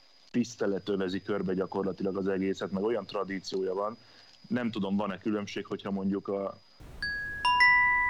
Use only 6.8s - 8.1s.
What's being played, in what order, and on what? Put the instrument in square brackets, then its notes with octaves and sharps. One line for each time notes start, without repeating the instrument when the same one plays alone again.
[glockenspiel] G#6
B5
B6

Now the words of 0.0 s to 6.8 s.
tisztelet övezi körbe gyakorlatilag az egészet, meg olyan tradíciója van, nem tudom, van-e különbség, hogyha mondjuk a,